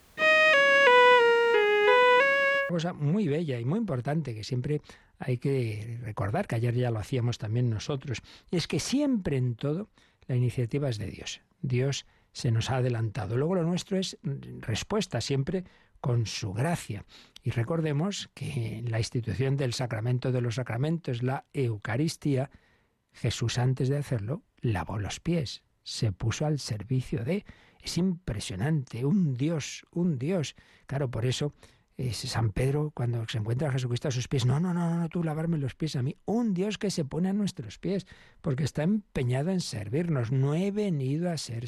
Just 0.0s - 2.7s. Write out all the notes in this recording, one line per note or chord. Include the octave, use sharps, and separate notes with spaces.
D#5
C#5
B4
A#4
G#4
B4
C#5